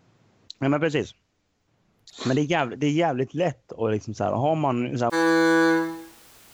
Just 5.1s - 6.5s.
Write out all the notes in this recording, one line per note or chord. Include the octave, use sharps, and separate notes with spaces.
E3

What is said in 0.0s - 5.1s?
Ja, men precis. Men det är jävligt, det är jävligt lätt och liksom så här, har man så